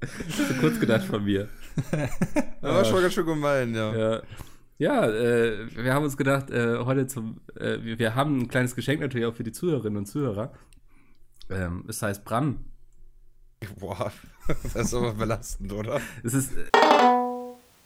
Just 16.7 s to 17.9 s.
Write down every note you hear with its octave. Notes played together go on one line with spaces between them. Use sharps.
A#4
D#4
D4
B3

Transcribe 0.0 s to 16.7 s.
zu kurz gedacht von mir. Das war schon ganz schön gemein, ja. Ja, ja äh, wir haben uns gedacht, äh, heute zum, äh, wir, wir haben ein kleines Geschenk natürlich auch für die Zuhörerinnen und Zuhörer. Ähm, es heißt Bram. Boah, das ist aber belastend, oder? Es ist,